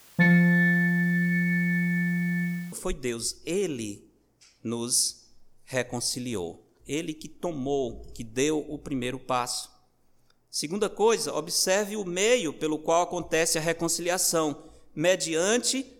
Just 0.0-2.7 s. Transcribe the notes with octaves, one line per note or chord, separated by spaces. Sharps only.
F3 A6 C#7